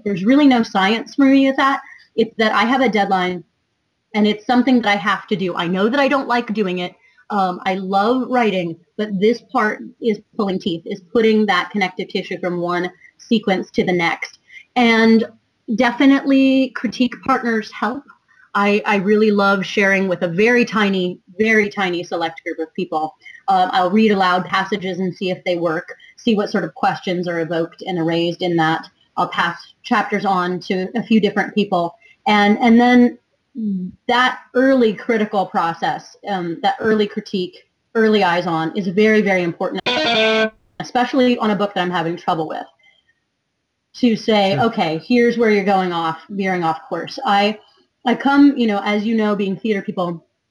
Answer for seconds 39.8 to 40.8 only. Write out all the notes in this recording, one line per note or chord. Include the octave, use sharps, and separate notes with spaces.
B3
D#4
A#3
A3